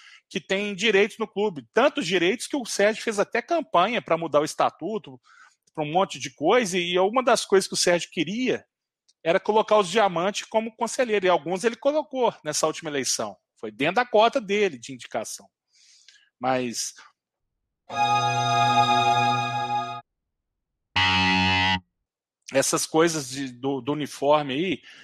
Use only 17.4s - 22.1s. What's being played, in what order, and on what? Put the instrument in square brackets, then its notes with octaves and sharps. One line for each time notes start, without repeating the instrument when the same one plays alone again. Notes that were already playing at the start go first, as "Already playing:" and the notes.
[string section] B2 F5 G#5 D#6
[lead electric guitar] F#2